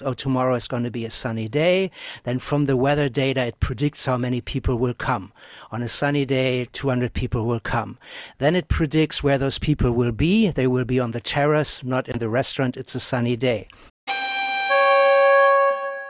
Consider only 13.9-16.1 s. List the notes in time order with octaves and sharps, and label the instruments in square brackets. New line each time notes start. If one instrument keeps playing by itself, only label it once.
[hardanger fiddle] G5
[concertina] C#5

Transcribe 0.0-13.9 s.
oh, tomorrow is going to be a sunny day. Then from the weather data, it predicts how many people will come. On a sunny day, 200 people will come. Then it predicts where those people will be. They will be on the terrace, not in the restaurant. It's a sunny day.